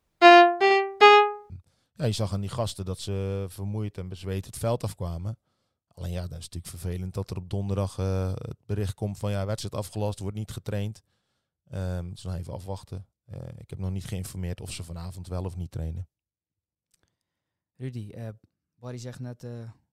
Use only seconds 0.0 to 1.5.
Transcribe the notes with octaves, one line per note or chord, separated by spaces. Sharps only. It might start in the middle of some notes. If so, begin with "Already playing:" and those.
F4
G4
G#4